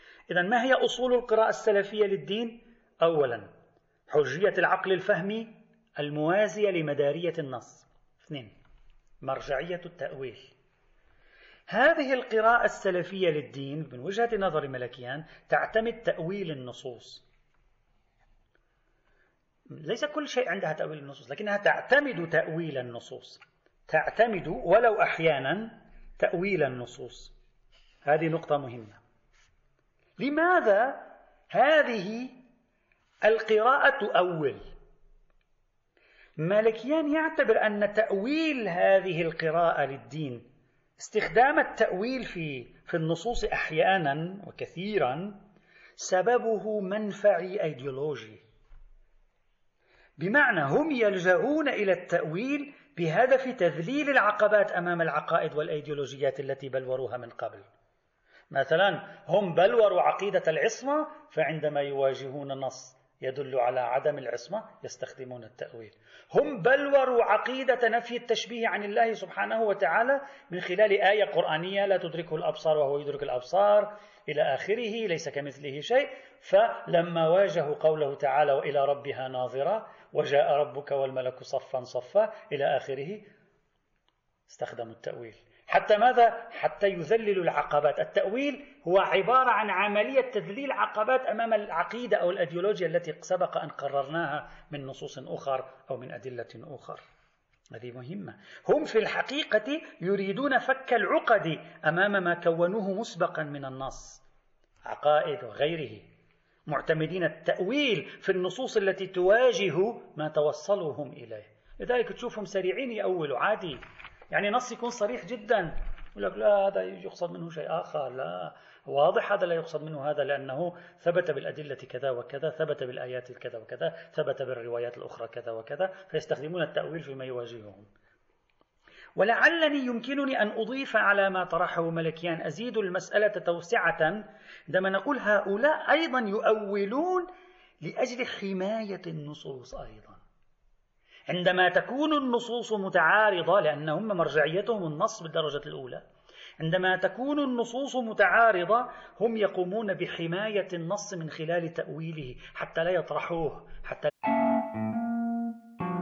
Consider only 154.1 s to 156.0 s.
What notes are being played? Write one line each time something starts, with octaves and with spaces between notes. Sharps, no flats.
A#3 C#4 E5 F#5 A5
A2
A#3
F3 G3 D4 F#4